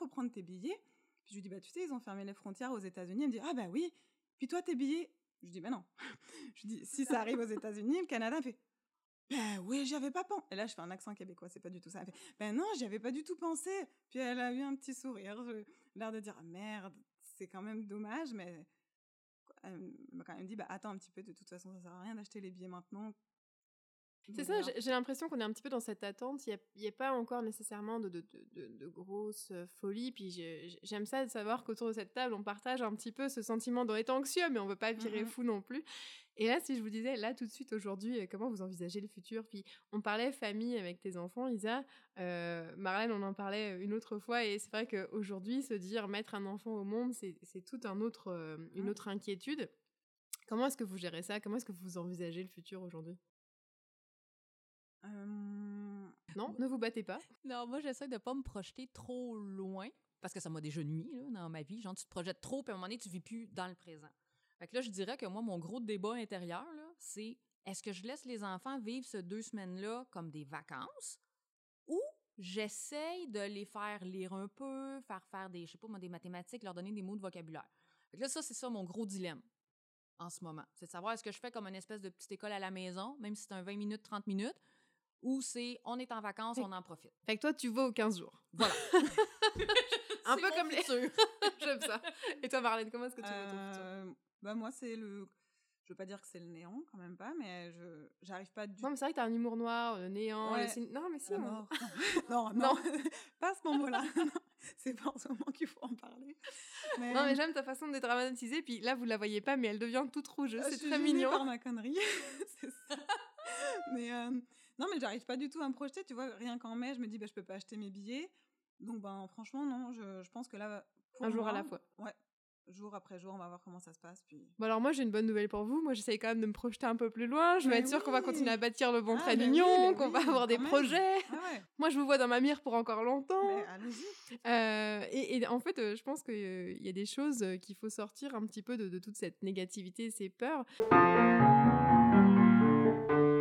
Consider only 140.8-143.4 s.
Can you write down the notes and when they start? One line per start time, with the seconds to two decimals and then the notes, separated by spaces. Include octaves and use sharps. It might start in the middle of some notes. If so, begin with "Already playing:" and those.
Already playing: A3
140.91 F3
141.15 A#3
141.39 C#3
141.64 E2
141.88 A#2
142.12 G3
142.36 A#2
142.61 D3
142.85 A3
143.09 D3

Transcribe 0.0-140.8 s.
Faut prendre tes billets. Puis je lui dis bah tu sais, ils ont fermé les frontières aux États-Unis. Elle me dit ah bah oui. Puis toi, tes billets? Je dis bah non. je dis si ça arrive aux États-Unis, le Canada fait ben oui, j'y avais pas pensé. Et là, je fais un accent québécois, c'est pas du tout ça. Fait, ben non, j'y avais pas du tout pensé. Puis elle a eu un petit sourire, l'air de dire, merde, c'est quand même dommage, mais elle m'a quand même dit, bah attends un petit peu, de toute façon, ça sert à rien d'acheter les billets maintenant. C'est ça, j'ai l'impression qu'on est un petit peu dans cette attente. Il n'y a, pas encore nécessairement de, de, de, de grosses euh, folies. Puis j'aime ça de savoir qu'autour de cette table, on partage un petit peu ce sentiment d'être anxieux, mais on ne veut pas virer mmh fou non plus. Et là, si je vous disais, là, tout de suite, aujourd'hui, euh, comment vous envisagez le futur? Puis on parlait famille avec tes enfants, Isa. Euh, Marlène, on en parlait une autre fois. Et c'est vrai qu'aujourd'hui, se dire mettre un enfant au monde, c'est tout un autre, une autre inquiétude. Comment est-ce que vous gérez ça? Comment est-ce que vous envisagez le futur aujourd'hui? Non, ne vous battez pas. Non, moi j'essaie de pas me projeter trop loin parce que ça m'a déjà nuit là, dans ma vie. Genre, tu te projettes trop, puis à un moment donné, tu vis plus dans le présent. Fait que là, je dirais que moi, mon gros débat intérieur, là, c'est est-ce que je laisse les enfants vivre ces deux semaines-là comme des vacances ou j'essaye de les faire lire un peu, faire faire des, je sais pas moi, des mathématiques, leur donner des mots de vocabulaire? Fait que là, ça, c'est ça mon gros dilemme en ce moment. C'est de savoir est-ce que je fais comme une espèce de petite école à la maison, même si c'est un 20 minutes, 30 minutes, ou c'est on est en vacances, on en profite. Fait que toi, tu vas aux 15 jours. Voilà. un peu comme les... J'aime ça. Et toi, Marlène, comment est-ce que tu veux ton futur? Euh, bah moi, c'est le. Je veux pas dire que c'est le néant, quand même pas, mais je j'arrive pas du Non, mais c'est vrai que t'as un humour noir, le néant, Ouais. le cin- Non, mais si. la on- mort. non, non, pas à ce moment-là. C'est pas en ce moment qu'il faut en parler. Mais, Non, mais j'aime ta façon d'être dramatisée. Puis là, vous la voyez pas, mais elle devient toute rouge. euh, C'est je suis très mignon. par ma connerie. c'est ça. mais euh, non, mais j'arrive pas du tout à me projeter. Tu vois, rien qu'en mai, je me dis, bah, je peux pas acheter mes billets. Donc, ben, franchement, non, je, je pense que là. Un jour à la fois. Ouais. Jour après jour, on va voir comment ça se passe. Puis... Bon, alors moi, j'ai une bonne nouvelle pour vous. Moi, j'essaye quand même de me projeter un peu plus loin. Je veux Mais être sûre qu'on va oui. continuer à bâtir le bon Ah, mais d'union, oui, qu'on va oui, avoir des même. projets. Ah ouais, Moi, je vous vois dans ma mire pour encore longtemps. Euh, et, et en fait, euh, je pense qu'il y a des choses euh, qu'il faut sortir un petit peu de, de toute cette négativité, ces peurs.